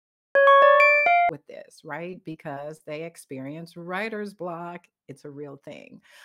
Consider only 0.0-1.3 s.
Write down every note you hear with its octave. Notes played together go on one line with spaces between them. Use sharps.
C#5
C#6
D5
D7
F5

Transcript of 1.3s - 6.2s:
with this, right? Because they experience writer's block. It's a real thing.